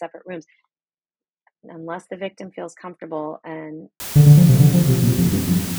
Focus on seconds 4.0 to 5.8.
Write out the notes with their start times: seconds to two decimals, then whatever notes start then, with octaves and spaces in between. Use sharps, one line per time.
4.16 D3
4.26 D3
4.37 F3
4.49 C3
4.60 D3
4.74 F3
4.88 C3
5.03 A#2
5.18 F2
5.32 G2
5.47 F2